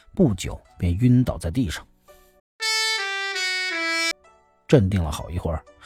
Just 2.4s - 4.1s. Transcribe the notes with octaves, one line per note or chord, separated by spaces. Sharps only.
A4
G4
F#4
E4